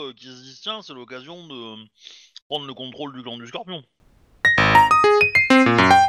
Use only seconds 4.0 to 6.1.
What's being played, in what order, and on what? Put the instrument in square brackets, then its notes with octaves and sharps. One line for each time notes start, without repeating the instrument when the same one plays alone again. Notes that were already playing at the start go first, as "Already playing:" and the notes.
[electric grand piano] A#6
G#1
A#5
D#6
G#4
D#7
C7
C4
A#2
F#2
G5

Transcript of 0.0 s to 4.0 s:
euh, qui se disent tiens, c'est l'occasion de prendre le contrôle du clan du Scorpion.